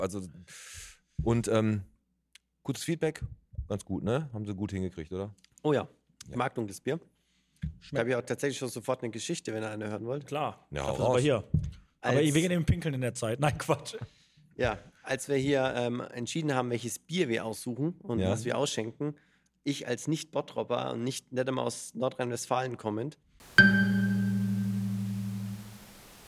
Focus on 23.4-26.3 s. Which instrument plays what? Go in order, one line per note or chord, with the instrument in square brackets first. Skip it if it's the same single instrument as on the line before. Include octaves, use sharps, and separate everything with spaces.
[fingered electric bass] A2 G3 G#3 [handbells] G6